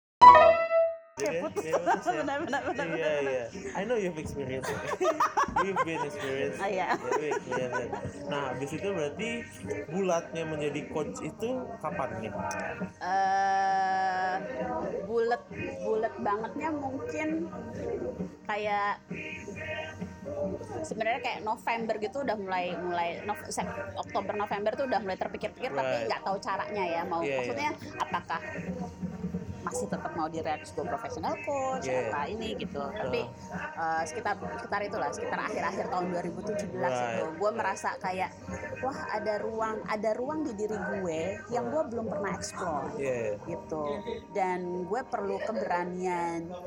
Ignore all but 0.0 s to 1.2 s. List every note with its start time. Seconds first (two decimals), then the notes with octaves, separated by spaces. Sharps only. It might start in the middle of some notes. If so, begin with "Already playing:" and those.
0.22 B5
0.28 C#6
0.35 D#5
0.41 E5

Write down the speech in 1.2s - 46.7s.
Kayak putus. Ya. Benar, benar, benar, iya iya. I know you've experienced it. You've been experienced iya. Yeah, it. nah habis itu berarti bulatnya menjadi coach itu kapan nih? Eh bulat bulat bangetnya mungkin kayak sebenarnya kayak November gitu udah mulai mulai Nov- Oktober November tuh udah mulai terpikir-pikir tapi Right. nggak tahu caranya ya mau Iya, iya. maksudnya apakah masih tetap mau di sebuah professional coach Iya. apa ini gitu. Tapi eh, sekitar sekitar itulah sekitar akhir-akhir tahun 2017 itu Right. gue merasa kayak wah ada ruang ada ruang di diri gue yang gue belum pernah explore. Iya. Gitu. Dan gue perlu keberanian